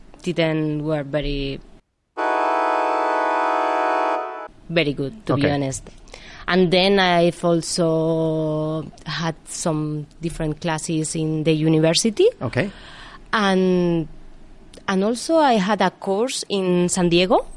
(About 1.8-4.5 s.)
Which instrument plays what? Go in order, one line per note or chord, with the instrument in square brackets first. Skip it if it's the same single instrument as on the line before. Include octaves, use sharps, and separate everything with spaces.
[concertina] D#4 E4 F#4 G#4 A4 B4